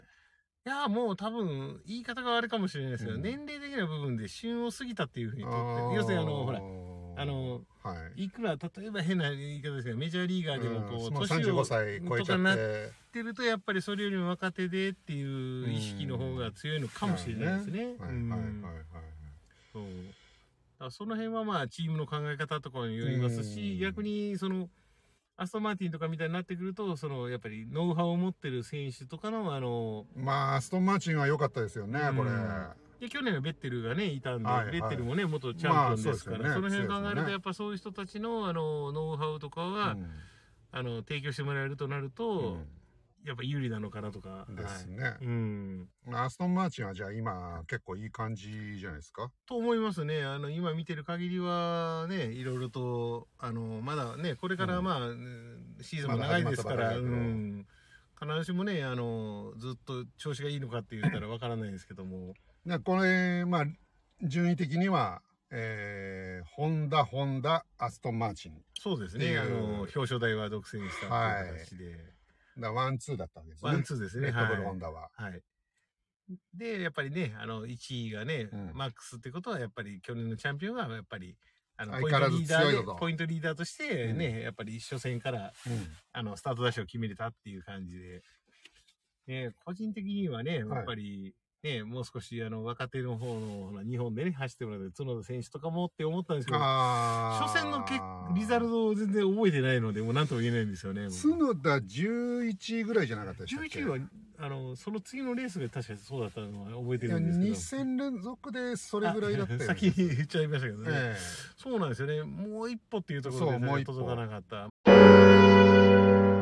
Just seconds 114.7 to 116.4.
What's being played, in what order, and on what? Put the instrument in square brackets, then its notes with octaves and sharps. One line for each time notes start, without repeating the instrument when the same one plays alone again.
[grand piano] G2 G3 A#3 C#4 G#4 [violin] B4